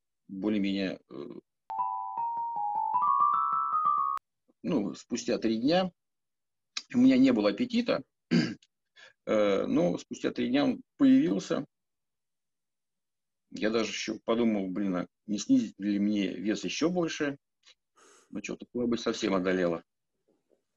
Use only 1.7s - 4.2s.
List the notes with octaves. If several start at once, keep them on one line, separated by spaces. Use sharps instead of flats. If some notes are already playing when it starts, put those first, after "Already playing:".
Already playing: G5 A5
B5
A#5
A#5
G#5
A5
B5
D6
C#6
D6
E6
E6
D#6
D6
C#6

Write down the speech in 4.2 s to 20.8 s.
ну, спустя три дня у меня не было аппетита, э, но спустя три дня он появился. Я даже еще подумал, блин, а не снизить ли мне вес еще больше? Но что-то слабость совсем одолела.